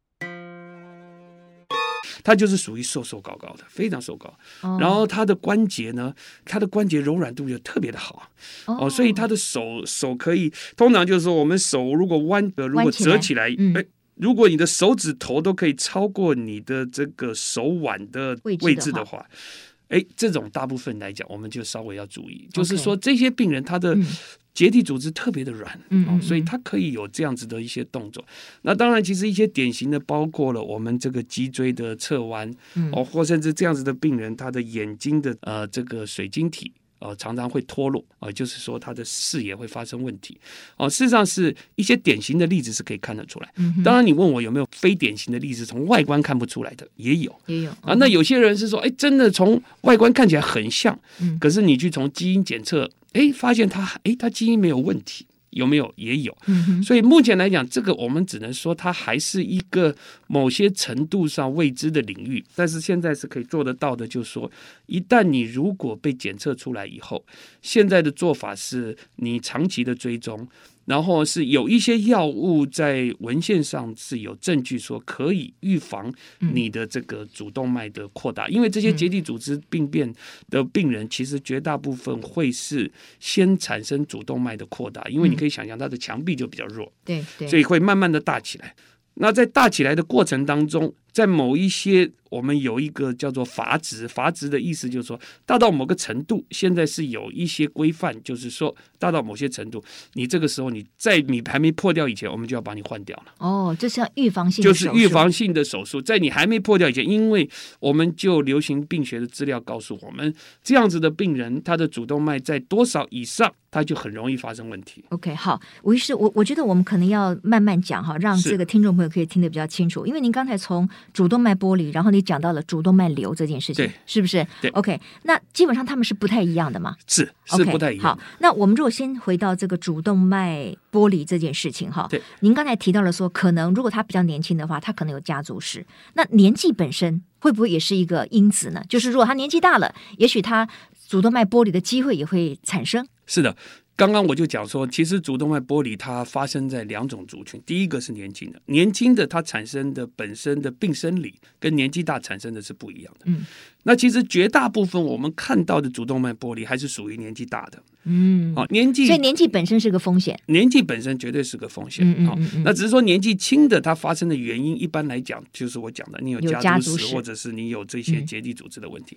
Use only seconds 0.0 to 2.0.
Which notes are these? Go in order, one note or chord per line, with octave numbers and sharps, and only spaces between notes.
F3 B6
A#4 B4 A5 C#6 D#6